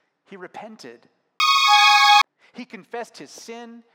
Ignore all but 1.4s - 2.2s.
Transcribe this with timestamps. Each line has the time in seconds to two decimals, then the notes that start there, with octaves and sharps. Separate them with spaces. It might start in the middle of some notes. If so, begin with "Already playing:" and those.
Already playing: C#6 D#6
1.64 G#5